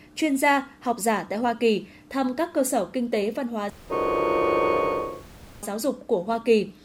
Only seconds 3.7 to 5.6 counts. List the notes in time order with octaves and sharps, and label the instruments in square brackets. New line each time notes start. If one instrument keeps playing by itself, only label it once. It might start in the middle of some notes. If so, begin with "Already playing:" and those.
[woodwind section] C#2 F#2 D3 F3 D#4 C#6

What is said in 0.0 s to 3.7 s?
chuyên gia, học giả tại Hoa Kỳ, thăm các cơ sở kinh tế văn hóa